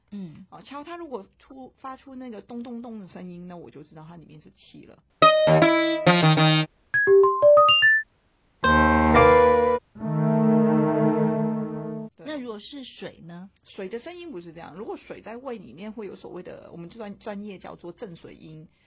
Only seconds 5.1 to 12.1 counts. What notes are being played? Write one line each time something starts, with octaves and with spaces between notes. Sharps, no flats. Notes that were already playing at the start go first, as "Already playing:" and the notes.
D#5
D#2
E4
F3
D#3
D#3
G#6
G4
C6
D5
D#6
F7
A6
D#2 C5
A#3 B4 D5 F5
D#3 A3